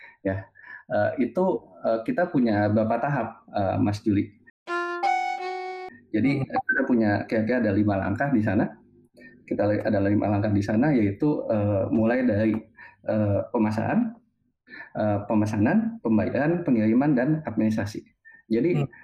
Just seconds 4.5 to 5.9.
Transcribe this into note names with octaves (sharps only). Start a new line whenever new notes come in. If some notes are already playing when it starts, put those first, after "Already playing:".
F4
F#5 G5
F#4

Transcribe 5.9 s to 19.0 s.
Jadi hmm. kita punya kira-kira ada lima langkah di sana. Kita ada lima langkah di sana, yaitu uh, mulai dari uh, pemasaran, uh, pemesanan, pembayaran, pengiriman, dan administrasi. Jadi hmm.